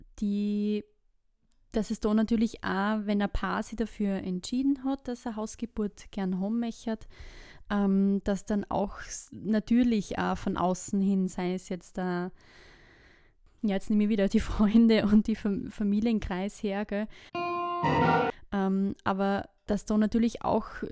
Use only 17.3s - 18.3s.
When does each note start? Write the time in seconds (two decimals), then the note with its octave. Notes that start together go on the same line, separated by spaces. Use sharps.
17.35 F4
17.83 E2 G2 D3 C4 A#5 B5
18.01 B3 G4 A#4 F#5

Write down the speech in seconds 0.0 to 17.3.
die dass es da natürlich auch, wenn ein Paar sich dafür entschieden hat, dass er Hausgeburt gern möchte, ähm, dass dann auch natürlich auch von außen hin, sei es jetzt da, ja, jetzt nehme ich wieder die Freunde und die Familienkreis her, gell,